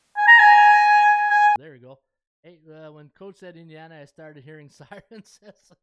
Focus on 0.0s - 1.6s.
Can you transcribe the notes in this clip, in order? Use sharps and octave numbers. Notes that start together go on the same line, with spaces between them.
G#5
A#5
G#5
G#5